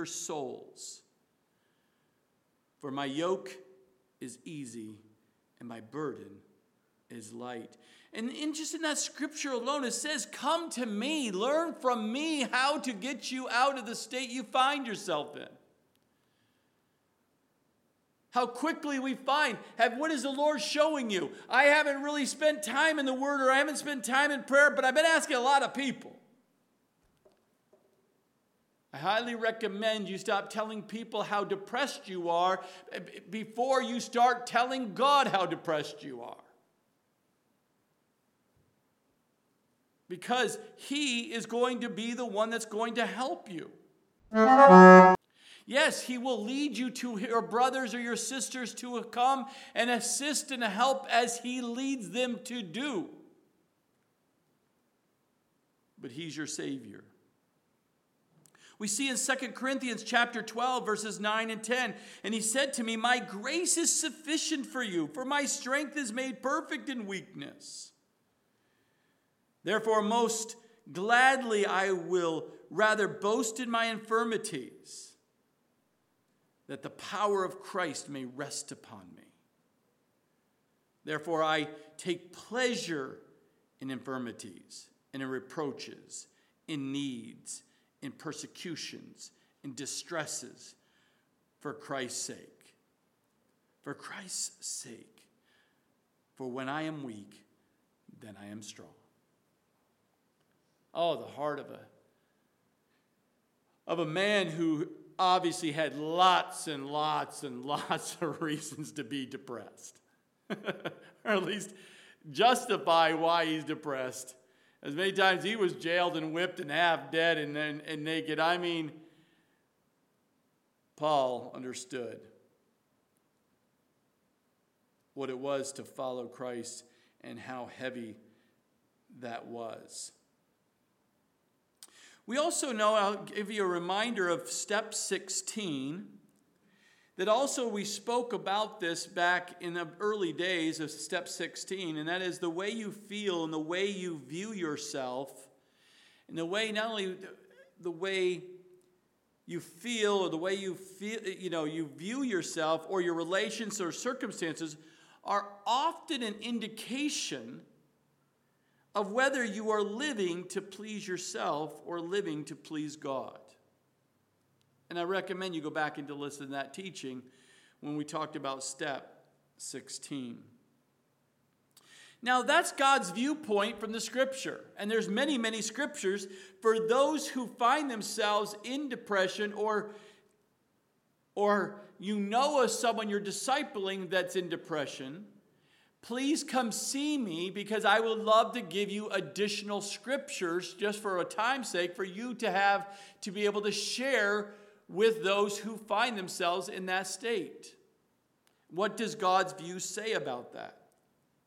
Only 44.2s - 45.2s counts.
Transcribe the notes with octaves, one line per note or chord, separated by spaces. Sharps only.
A3
C4
C#4
F#3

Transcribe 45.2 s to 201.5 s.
Yes, He will lead you to your brothers or your sisters to come and assist and help as He leads them to do. But He's your Savior. We see in 2 Corinthians chapter 12 verses 9 and 10, and he said to me, "My grace is sufficient for you, for my strength is made perfect in weakness." Therefore most gladly I will rather boast in my infirmities, that the power of Christ may rest upon me. Therefore I take pleasure in infirmities and in reproaches, in needs in persecutions, in distresses for Christ's sake. For Christ's sake. For when I am weak, then I am strong. Oh, the heart of a of a man who obviously had lots and lots and lots of reasons to be depressed. or at least justify why he's depressed. As many times he was jailed and whipped and half dead and, and, and naked. I mean, Paul understood what it was to follow Christ and how heavy that was. We also know, I'll give you a reminder of step 16, that also we spoke about this back in the early days of step 16, and that is the way you feel and the way you view yourself, and the way, not only the way you feel or the way you feel, you know, you view yourself or your relations or circumstances are often an indication of whether you are living to please yourself or living to please God. And I recommend you go back and to listen to that teaching when we talked about step 16. Now that's God's viewpoint from the scripture. And there's many many scriptures for those who find themselves in depression or or you know of someone you're discipling that's in depression please come see me because I would love to give you additional scriptures just for a time's sake for you to have to be able to share with those who find themselves in that state. What does God's view say about that?